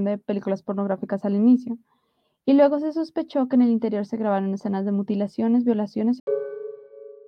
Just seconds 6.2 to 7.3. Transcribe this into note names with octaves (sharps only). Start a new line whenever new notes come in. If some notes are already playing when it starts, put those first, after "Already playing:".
G#4 A4 C#5